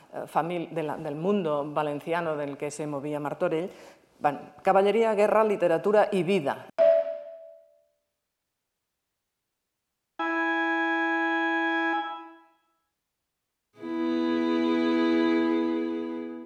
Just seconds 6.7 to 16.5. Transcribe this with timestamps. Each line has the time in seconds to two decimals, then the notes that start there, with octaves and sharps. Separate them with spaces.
6.78 D5 E5
10.19 E4 G#5
13.79 B3 E4 G#4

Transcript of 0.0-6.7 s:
eh, del mundo valenciano del que se movía Martorell, bueno, caballería, guerra, literatura y vida.